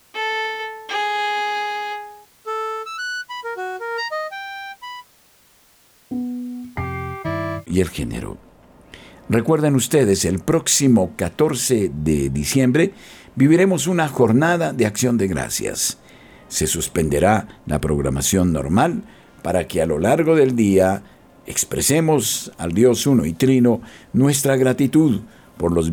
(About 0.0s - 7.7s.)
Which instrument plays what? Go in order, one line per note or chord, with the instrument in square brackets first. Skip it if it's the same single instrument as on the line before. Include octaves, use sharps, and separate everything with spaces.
[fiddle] A4
G#4
[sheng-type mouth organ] A4
E6
F#6
B5
A#4
F#4
A#4
A#5
D#5
G5
B5
[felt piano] B3
[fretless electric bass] F2 C3 [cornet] G4 [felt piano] C7
[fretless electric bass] G2 D#3 [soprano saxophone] E4 [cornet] D5